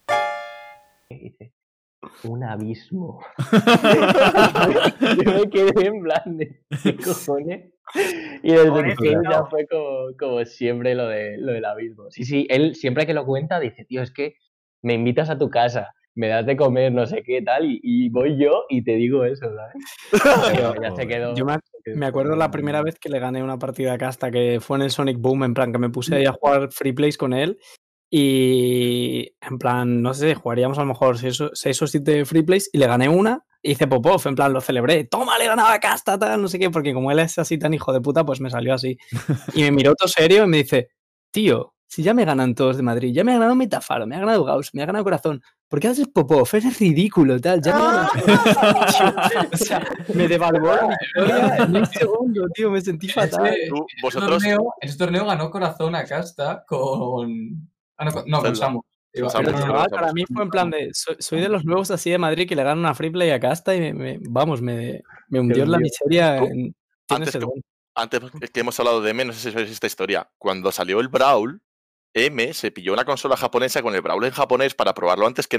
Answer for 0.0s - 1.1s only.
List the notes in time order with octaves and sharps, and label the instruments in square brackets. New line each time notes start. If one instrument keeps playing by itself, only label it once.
[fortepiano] D5 F5 G#5